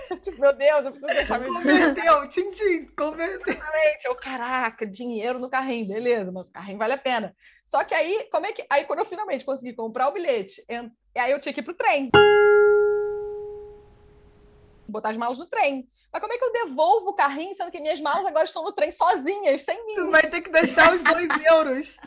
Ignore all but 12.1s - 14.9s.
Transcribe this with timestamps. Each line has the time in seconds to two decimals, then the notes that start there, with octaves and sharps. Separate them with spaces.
12.14 G#4 F6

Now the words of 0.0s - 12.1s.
tipo, meu Deus, eu preciso deixar meu Converteu, tchim-tchim, converteu. Exatamente. Eu, caraca, dinheiro no carrinho, beleza, mas o carrinho vale a pena. Só que aí, como é que. Aí, quando eu finalmente consegui comprar o bilhete, aí eu tinha que ir pro trem,